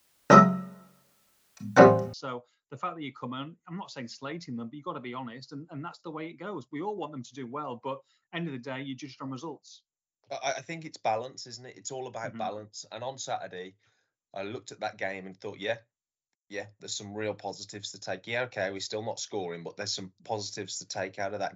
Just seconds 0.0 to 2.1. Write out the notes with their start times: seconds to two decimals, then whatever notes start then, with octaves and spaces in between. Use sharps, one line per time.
0.30 C#2 F#3 D#5 E5 A#5 D#6
1.77 A1 G3 C4 F#5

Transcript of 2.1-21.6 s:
So the fact that you come in, I'm not saying slating them, but you've got to be honest. And, and that's the way it goes. We all want them to do well, but end of the day, you judge on results. I, think it's balance, isn't it? It's all about mm-hmm. balance. And on Saturday, I looked at that game and thought, yeah, yeah, there's some real positives to take. Yeah, okay, we're still not scoring, but there's some positives to take out of that